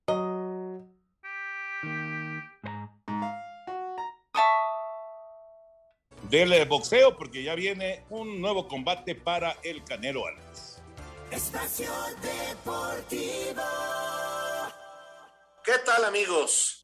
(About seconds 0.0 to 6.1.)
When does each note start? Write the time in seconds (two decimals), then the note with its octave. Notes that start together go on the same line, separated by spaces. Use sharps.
0.08 F#3 D#5
1.25 G4
1.83 D#3 A#3
2.64 G#2 C5 A#5
3.08 G#2
3.22 F5
3.67 F#4
3.98 A#5
4.34 E5 A5 C#6 D#6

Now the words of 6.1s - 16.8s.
del eh, boxeo porque ya viene un nuevo combate para el Canelo Álvarez. Espacio Deportivo. ¿Qué tal amigos?